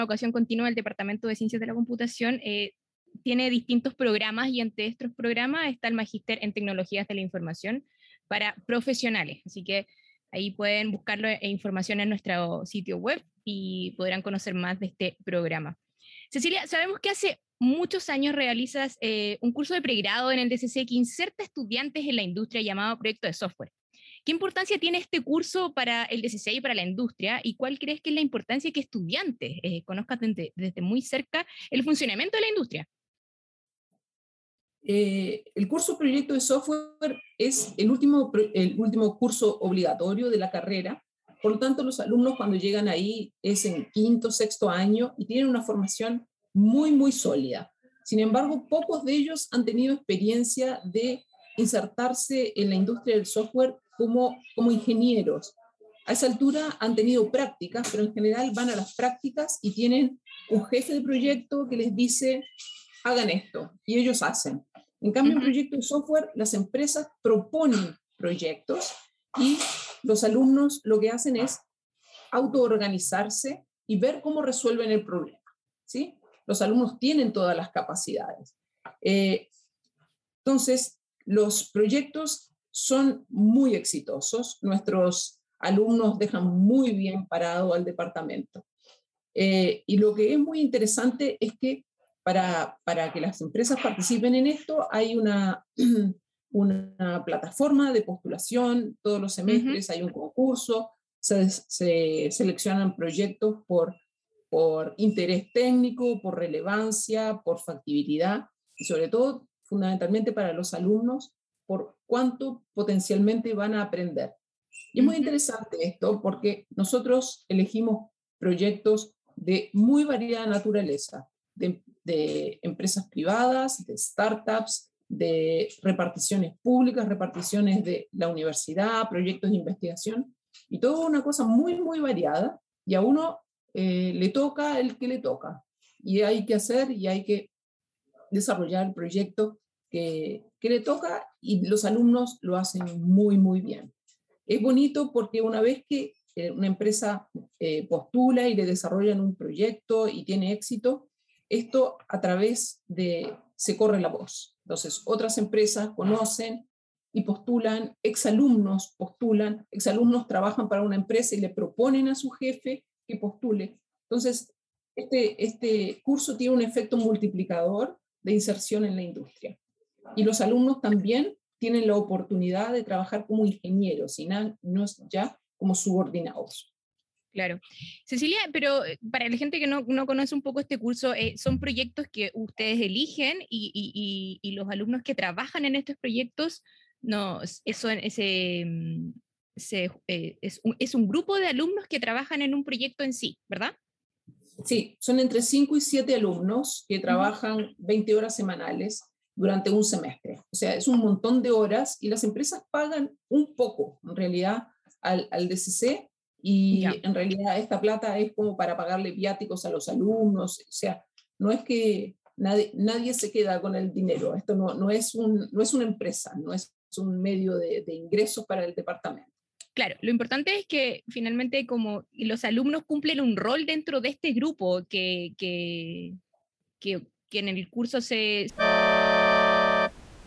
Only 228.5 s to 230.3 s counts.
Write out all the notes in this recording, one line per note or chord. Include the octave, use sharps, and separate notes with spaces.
F#3 A3 D5 D#5 D6 G6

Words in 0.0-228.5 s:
de educación continua del Departamento de Ciencias de la Computación eh, tiene distintos programas y entre estos programas está el Magíster en Tecnologías de la Información para profesionales. Así que ahí pueden buscarlo e información en nuestro sitio web y podrán conocer más de este programa. Cecilia, sabemos que hace muchos años realizas eh, un curso de pregrado en el DCC que inserta estudiantes en la industria llamado Proyecto de Software. ¿Qué importancia tiene este curso para el DCC y para la industria? ¿Y cuál crees que es la importancia que estudiantes eh, conozcan desde, muy cerca el funcionamiento de la industria? Eh, el curso Proyecto de Software es el último, el último curso obligatorio de la carrera. Por lo tanto, los alumnos cuando llegan ahí es en quinto, sexto año y tienen una formación muy, muy sólida. Sin embargo, pocos de ellos han tenido experiencia de insertarse en la industria del software como, como ingenieros. A esa altura han tenido prácticas, pero en general van a las prácticas y tienen un jefe de proyecto que les dice, hagan esto, y ellos hacen. En cambio, en proyecto de software, las empresas proponen proyectos y los alumnos lo que hacen es autoorganizarse y ver cómo resuelven el problema. ¿sí? Los alumnos tienen todas las capacidades. Eh, entonces, los proyectos son muy exitosos. Nuestros alumnos dejan muy bien parado al departamento. Eh, y lo que es muy interesante es que para, para, que las empresas participen en esto hay una, una plataforma de postulación, todos los semestres hay un concurso, se, se, seleccionan proyectos por, por interés técnico, por relevancia, por factibilidad y sobre todo, fundamentalmente para los alumnos, por cuánto potencialmente van a aprender. Y es muy interesante esto porque nosotros elegimos proyectos de muy variada naturaleza, de, empresas privadas, de startups, de reparticiones públicas, reparticiones de la universidad, proyectos de investigación, y todo una cosa muy, muy variada, y a uno eh, le toca el que le toca, y hay que hacer y hay que desarrollar el proyecto que, le toca y los alumnos lo hacen muy, muy bien. Es bonito porque una vez que eh, una empresa eh, postula y le desarrollan un proyecto y tiene éxito, esto a través de, se corre la voz. Entonces, otras empresas conocen y postulan, exalumnos postulan, exalumnos trabajan para una empresa y le proponen a su jefe que postule. Entonces, este, este curso tiene un efecto multiplicador de inserción en la industria. Y los alumnos también tienen la oportunidad de trabajar como ingenieros y no, ya como subordinados. Claro. Cecilia, pero eh, para la gente que no, no conoce un poco este curso, eh, son proyectos que ustedes eligen y, y, y, los alumnos que trabajan en estos proyectos, no, eso, ese, mm, eh, es, un, es, un, grupo de alumnos que trabajan en un proyecto en sí, ¿verdad? Sí, son entre 5 y 7 alumnos que trabajan 20 horas semanales durante un semestre. O sea, es un montón de horas y las empresas pagan un poco, en realidad, al, al DCC y en realidad esta plata es como para pagarle viáticos a los alumnos. O sea, no es que nadie, nadie se queda con el dinero. Esto no, no, es, un, no es una empresa, no es un medio de, ingresos para el departamento. Claro, lo importante es que finalmente como los alumnos cumplen un rol dentro de este grupo que, que, que, en el curso se,